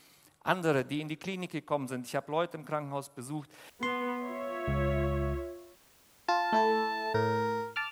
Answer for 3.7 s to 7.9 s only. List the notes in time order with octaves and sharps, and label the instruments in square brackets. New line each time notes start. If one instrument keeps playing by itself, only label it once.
[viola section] B3 [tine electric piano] C6
[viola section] F4 C#5 E5
[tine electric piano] C#2
[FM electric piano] F4 [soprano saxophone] A5
[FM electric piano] A3 E4 A4
[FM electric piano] A2 [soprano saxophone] A#4
[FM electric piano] A5 D6 F6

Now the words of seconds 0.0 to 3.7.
Andere, die in die Klinik gekommen sind. Ich habe Leute im Krankenhaus besucht,